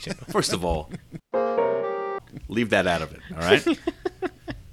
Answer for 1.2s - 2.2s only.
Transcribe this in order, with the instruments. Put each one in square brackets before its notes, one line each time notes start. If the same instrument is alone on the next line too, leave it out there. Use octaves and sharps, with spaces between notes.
[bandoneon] A#3 [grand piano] G#4 C5
[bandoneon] C3 [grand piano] A#4 C#5
[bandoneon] G4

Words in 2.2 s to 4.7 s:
leave that out of it. All right.